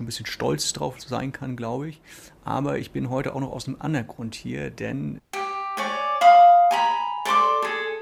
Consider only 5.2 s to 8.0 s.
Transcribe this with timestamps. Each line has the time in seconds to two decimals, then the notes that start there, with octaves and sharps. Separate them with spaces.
5.33 G4
5.77 C#5 D5 G#5
6.21 F5 B5 D#6
6.71 G#5 A#5 B5
7.25 A4 D5 C6 D6
7.62 G#4 A4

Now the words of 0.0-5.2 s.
ein bisschen stolz drauf sein kann, glaube ich. Aber ich bin heute auch noch aus einem anderen Grund hier, denn